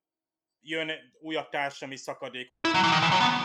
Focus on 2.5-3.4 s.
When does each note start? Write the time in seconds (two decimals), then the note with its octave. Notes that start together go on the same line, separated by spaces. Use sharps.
2.65 E4
2.74 F#3
2.84 E3
2.92 D#3
3.02 E3
3.12 F#3
3.21 B3